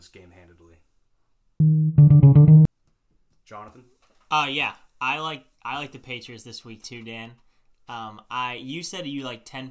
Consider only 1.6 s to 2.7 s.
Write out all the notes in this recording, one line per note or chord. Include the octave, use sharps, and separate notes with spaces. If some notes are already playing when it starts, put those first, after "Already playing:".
Already playing: D#3
D3
D3
C#3
D3
D#3